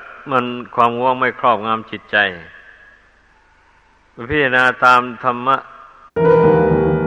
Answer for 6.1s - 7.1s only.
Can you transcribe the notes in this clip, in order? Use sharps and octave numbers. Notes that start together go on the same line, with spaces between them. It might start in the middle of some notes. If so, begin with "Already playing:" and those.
E3 A#4
B4
A#4
D#2
D#2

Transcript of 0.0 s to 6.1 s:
มันความว่างไม่ครอบงำจิตใจพิจารณาตามธรรมะ